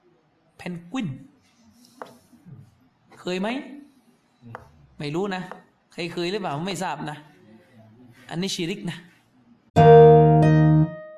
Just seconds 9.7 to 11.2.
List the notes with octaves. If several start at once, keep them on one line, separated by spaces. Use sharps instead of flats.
D#2 D#3 A#3 D#4 F5
D#5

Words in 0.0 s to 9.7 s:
เพนกวินเคยไหมไม่รู้นะใครเคยหรือเปล่าไม่ทราบนะอันนี้ชิริกนะ